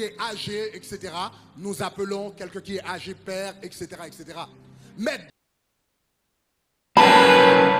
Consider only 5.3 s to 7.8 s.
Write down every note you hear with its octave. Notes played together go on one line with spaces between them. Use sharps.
A#3 C#4 B4 A5 B5